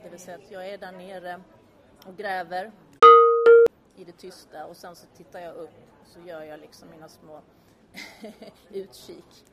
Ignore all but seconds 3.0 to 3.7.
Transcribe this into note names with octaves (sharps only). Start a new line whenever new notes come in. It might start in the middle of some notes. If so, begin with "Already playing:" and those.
A#4 D#6
A#4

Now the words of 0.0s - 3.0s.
Det vill säga att jag är där nere och gräver